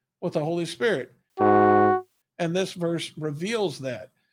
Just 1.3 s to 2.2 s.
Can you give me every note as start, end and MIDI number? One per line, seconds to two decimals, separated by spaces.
1.40 1.88 44
1.40 1.96 66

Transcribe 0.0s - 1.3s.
with the Holy Spirit.